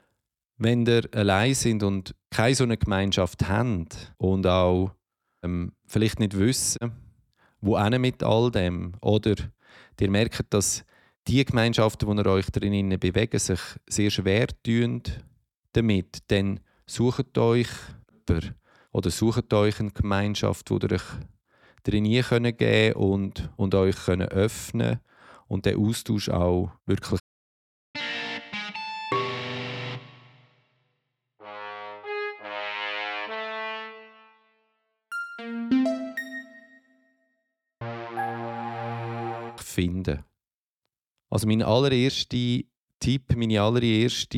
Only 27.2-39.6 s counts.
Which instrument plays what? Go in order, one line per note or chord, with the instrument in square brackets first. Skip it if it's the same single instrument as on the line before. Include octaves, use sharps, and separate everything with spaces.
[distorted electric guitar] A#3 D4
G#3
A5
[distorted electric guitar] B2 D3 [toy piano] G4
[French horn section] G#2
G#4
G#2
A3
[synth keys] F6
A#3
C4
E5
A#6
[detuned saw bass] A#2
[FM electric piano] G5 G#5